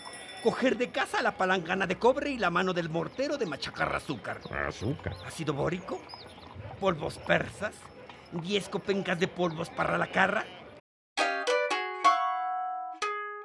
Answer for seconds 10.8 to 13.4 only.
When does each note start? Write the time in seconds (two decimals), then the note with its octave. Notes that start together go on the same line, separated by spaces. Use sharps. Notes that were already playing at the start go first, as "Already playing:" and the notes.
11.17 C#4 G4 D#5 F5
11.47 B4 D5
11.70 F#4 G#4
12.04 E4 F5 F#5 C#6
13.02 G#4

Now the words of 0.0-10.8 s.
Coger de casa la palangana de cobre y la mano del mortero de machacar azúcar. Azúcar. Ácido bórico. Polvos persas. Diez copencas de polvos para la carra.